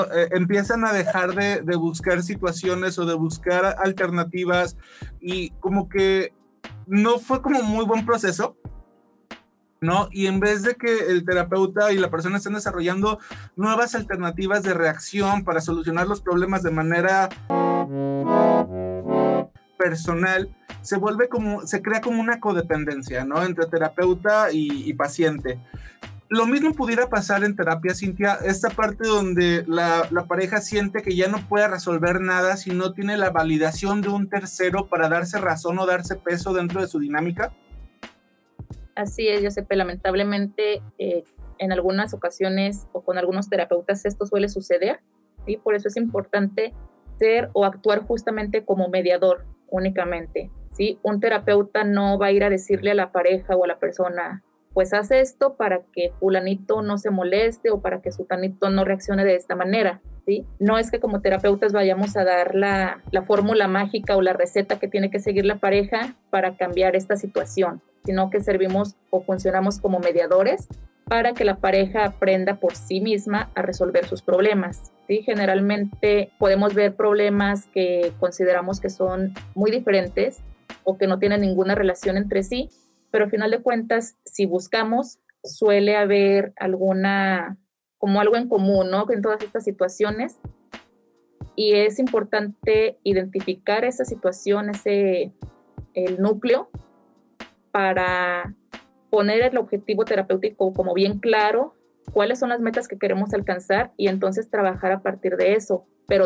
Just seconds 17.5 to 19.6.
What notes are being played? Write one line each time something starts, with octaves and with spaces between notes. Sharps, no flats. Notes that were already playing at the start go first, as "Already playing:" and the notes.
Already playing: F3 A#3 C#4
C#3
F3 G#3 B3 E4
F#2
D3 F#3 A3 C4